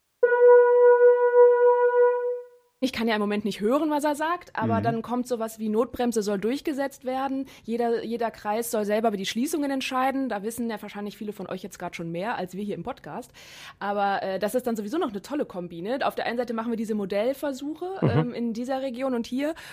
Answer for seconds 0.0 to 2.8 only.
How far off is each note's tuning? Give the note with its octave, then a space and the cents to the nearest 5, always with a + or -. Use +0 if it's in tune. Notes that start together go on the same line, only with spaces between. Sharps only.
B4 -25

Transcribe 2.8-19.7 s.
Ich kann ja im Moment nicht hören, was er sagt, aber Mhm. dann kommt sowas wie Notbremse soll durchgesetzt werden. Jeder, jeder Kreis soll selber über die Schließungen entscheiden. Da wissen ja wahrscheinlich viele von euch jetzt gerade schon mehr als wir hier im Podcast. Aber äh, das ist dann sowieso noch eine tolle Kombi. Ne? Auf der einen Seite machen wir diese Modellversuche Mhm. ähm, in dieser Region und hier